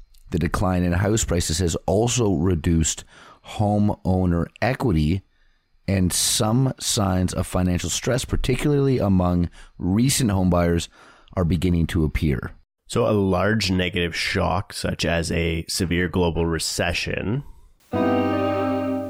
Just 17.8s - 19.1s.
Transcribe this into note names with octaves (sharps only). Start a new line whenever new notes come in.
G2 B3 C4 D#4 E4 G4
D5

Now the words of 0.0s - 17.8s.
The decline in house prices has also reduced homeowner equity and some signs of financial stress, particularly among recent homebuyers, are beginning to appear. So, a large negative shock, such as a severe global recession